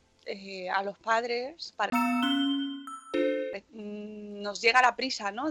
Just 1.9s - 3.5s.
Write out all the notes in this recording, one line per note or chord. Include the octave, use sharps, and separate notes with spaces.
B3 F5 A#5 E6 C#7 E7
C#4 C6 F#6 G7
E6
D4 F4 A4 C5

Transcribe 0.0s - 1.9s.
eh, a los padres